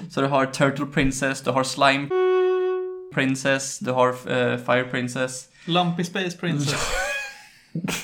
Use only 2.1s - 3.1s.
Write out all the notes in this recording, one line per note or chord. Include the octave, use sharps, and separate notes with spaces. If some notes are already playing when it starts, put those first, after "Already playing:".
Already playing: F#4